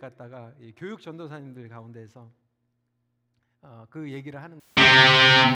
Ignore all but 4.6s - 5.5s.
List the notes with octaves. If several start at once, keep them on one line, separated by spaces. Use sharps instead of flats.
C3 C4